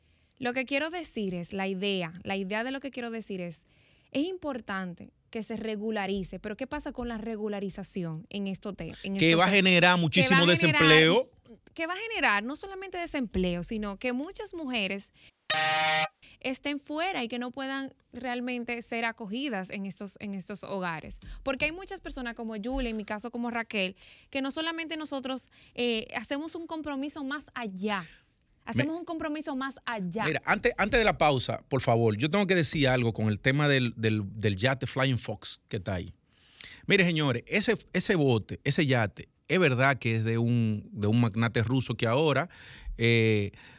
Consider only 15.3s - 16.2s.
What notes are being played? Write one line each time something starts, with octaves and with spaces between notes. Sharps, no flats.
D#5 G5